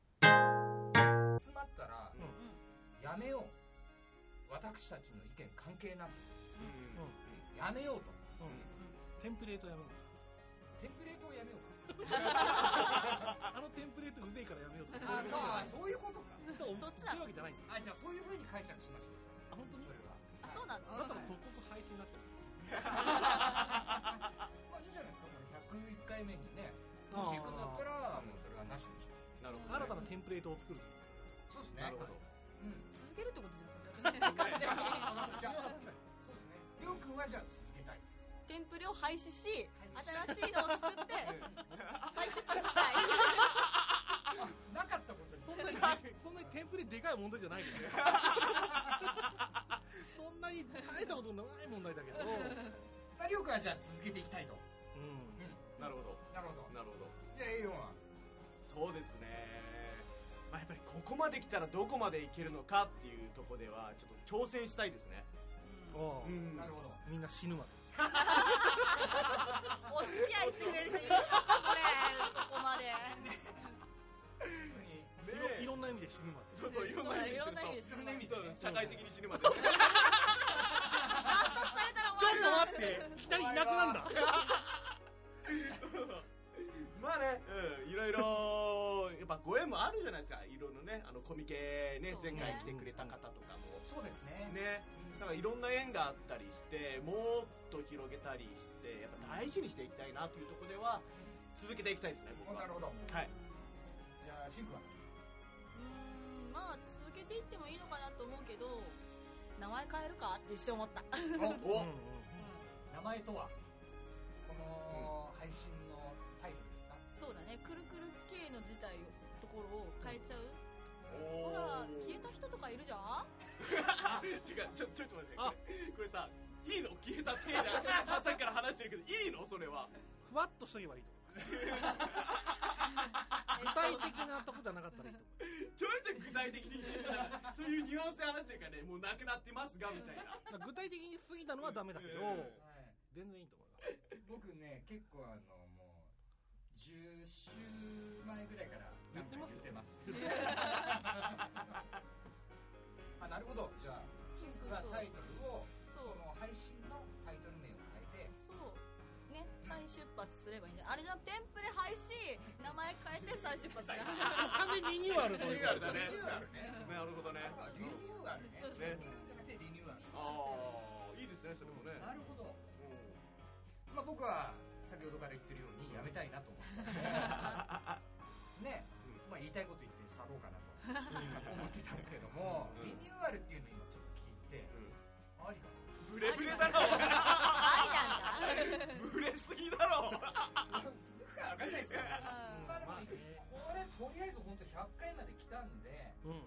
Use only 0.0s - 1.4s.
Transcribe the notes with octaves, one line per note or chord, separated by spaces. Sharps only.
A#2 G#3 C5
A#2 A#3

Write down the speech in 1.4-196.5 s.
集まったらうん。うんやめよう。私たちの意見関係なく。うん。やめようと。うん。テンプレートやめるんですか？テンプレートをやめようあのテンプレートうぜえからやめようとか。あそうあそういうことか。そっちなのってるわけじゃないあじゃあそういう風に解釈しましょう。あ本当に？それは。あそうなの？だったら即刻配信になっちゃまあいいんじゃないですか。この101回目にね うもし行くんだったらもうそれはなしにしてなるほど。新たなテンプレートを作るそうですね。なるほど。うん。続けるってことじゃんそれ完全に分かった。じゃあそうですね。りょうくんはじゃあ続けたいテンプレを廃止し新しいのを作って再出発したい。あなかったことに。本当にそんなにテンプレでかい問題じゃないけどね。そんなに大したことない問題だけど。まありょうくんはじゃあ続けていきたいと。うん。なるほど。なるほど。なるほど。じゃあ A4 は？そうですね。まあやっぱりここまで来たらどこまでいけるのかっていうところではちょっと挑戦したいですね。おううん。なるほど。みんな死ぬまでお付き合いしてくれる人いるのかそれそこまで。本当にねえ。いろんな意味で死ぬまで。そうそういろんな意味でいろんな意味で死死ぬぬまでそう社会的に死ぬまで。抹殺されたらちょっと終わ待って。二人いなくなんだまあね、うん、いろいろ やっぱご縁もあるじゃないですか。いろいろねあのコミケね前回来てくれた方とかも。そうですね。ね。だからいろんな縁があったりしてもっと広げたりしてやっぱ大事にしていきたいなというところでは続けていきたいですね僕は。なるほど。はい。じゃあシンクは？うーんまあ続けていってもいいのかなと思うけど名前変えるか？って一瞬思った。おお、うんうん名前とは？この配信のそうだね。くるくる系の自体をところを変えちゃう。おほら消えた人とかいるじゃん？違うちょちょっと待って。あ。これさいいの？消えた手だ。さっきから話してるけどいいの？それは。ふわっとしとけばいいと思います。具体的なとこじゃなかったらいいと思ちょいちょい具体的にそういうニュアンスで話してるからね。もうなくなってますがみたいな。う具体的に過ぎたのはダメだけど、うんはい。全然いいと思います。僕ね結構あのもう 10週 前ぐらいから言ってますてます。あなるほど。じゃあシンクがタイトルをその配信のタイトル名を変えて。そう。ね再出発すればいいんじゃあれじゃんテンプレ廃止名前変えて再出発だ。完全にリニューアルというリニューアルだねリニューアルね。なるほどね。リニューアルね。そう続けるんじゃなくてリニューアルああいいですねそれもね。なるほど。まあ僕は先ほどから言ってるようにやめたいなと思ってた。ん でねまあ言いたいこと言って去ろうかなと思ってたんですけどもうん。リニューアルっていうのを今ちょっと聞いてうん。ありかブレブレだろ。ありなんだ。ブレすぎだろか分かんないですよ。うん。まあでもこ れとりあえず本当100回まで来たんでうん。